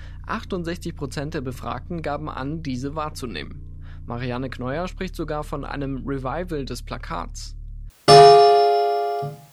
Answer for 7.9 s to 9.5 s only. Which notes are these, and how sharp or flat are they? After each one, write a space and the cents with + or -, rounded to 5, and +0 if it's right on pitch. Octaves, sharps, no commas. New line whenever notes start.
F4 +0 G#4 +0 D5 +0